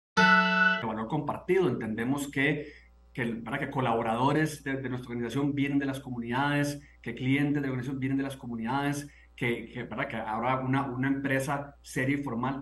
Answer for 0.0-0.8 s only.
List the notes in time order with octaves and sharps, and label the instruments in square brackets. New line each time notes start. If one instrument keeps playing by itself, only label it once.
[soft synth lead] F#3 [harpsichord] A4 [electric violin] E5 [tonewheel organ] F#6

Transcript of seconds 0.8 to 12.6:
valor compartido. Entendemos que, que, para que colaboradores de, nuestra organización vienen de las comunidades, que clientes de la organización vienen de las comunidades, que, para que ahora una, una empresa seria y formal